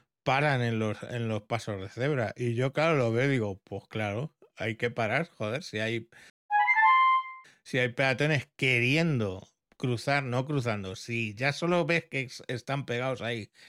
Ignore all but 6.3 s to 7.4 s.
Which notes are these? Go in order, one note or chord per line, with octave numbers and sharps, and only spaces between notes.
G#5
B5
C7
A5
C6